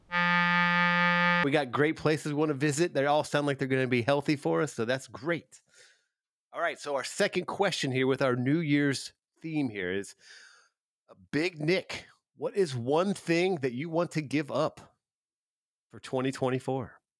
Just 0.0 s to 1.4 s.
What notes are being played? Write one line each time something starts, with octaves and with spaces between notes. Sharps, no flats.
F3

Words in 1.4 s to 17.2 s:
We got great places we want to visit. They all sound like they're going to be healthy for us, so that's great. All right, so our second question here with our New Year's theme here is Big Nic. What is one thing that you want to give up for 2024?